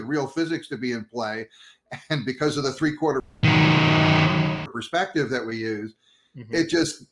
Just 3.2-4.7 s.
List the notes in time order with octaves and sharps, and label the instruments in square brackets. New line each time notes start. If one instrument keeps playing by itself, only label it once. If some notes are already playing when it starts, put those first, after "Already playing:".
[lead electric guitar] D#3 F#3